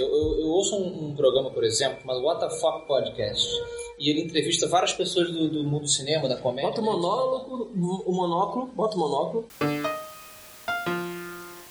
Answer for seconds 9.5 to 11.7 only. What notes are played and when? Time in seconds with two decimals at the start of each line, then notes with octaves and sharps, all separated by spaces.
9.61 D3
9.84 D#5
10.68 F5
10.86 F3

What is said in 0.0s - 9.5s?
Eu, eu, eu ouço um, um programa, por exemplo, chamado What the Fuck Podcast. E ele entrevista várias pessoas do, do mundo do cinema, da comédia. Bota o monóculo, o monóculo, bota o monóculo.